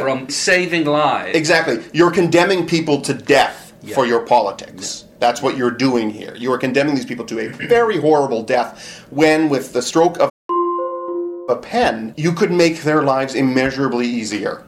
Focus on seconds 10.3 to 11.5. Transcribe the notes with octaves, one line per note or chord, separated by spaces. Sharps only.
F4 C6
C5
F4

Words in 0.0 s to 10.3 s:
from saving lives. Exactly. You're condemning people to death Yeah. for your politics. That's what you're doing here. You are condemning these people to a very horrible death when, with the stroke of